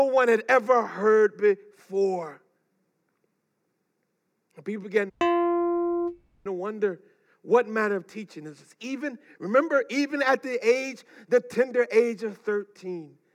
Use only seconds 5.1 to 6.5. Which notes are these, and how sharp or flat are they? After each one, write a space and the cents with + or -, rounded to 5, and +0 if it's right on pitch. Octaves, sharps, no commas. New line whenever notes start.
F4 -20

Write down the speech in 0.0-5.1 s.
one had ever heard before. And people began